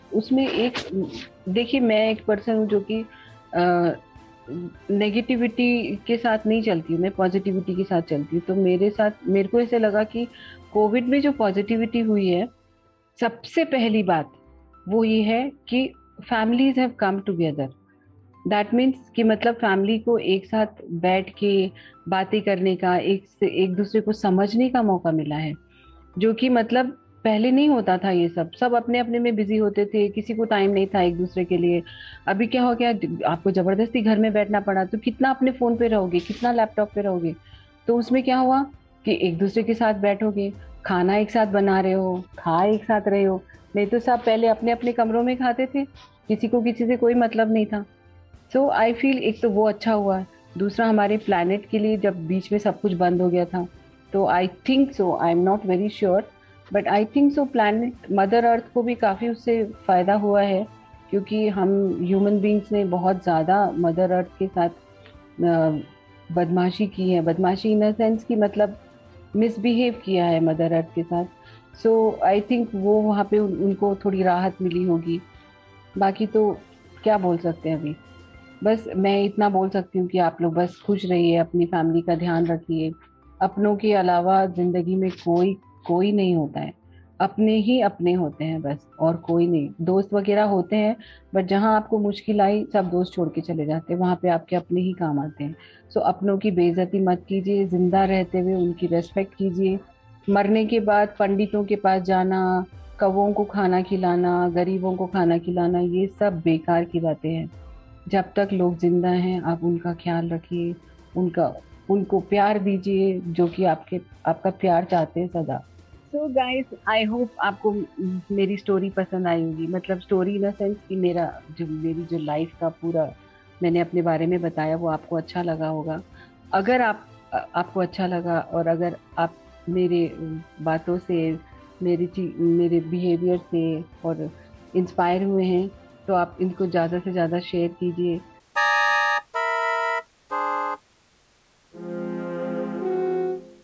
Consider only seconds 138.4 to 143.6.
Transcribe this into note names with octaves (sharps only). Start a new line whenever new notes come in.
D5 G#5 A#5 D#6
A#4 E5 B5
D4 G#4 C5
F3 G#3 C4
F#4